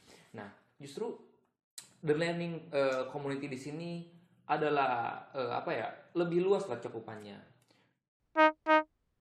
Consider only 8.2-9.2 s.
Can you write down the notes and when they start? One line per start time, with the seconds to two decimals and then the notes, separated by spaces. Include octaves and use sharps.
8.37 D#4
8.68 D#4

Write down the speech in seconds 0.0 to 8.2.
Nah, justru the learning eh, community di sini adalah eh, apa ya lebih luas lah cakupannya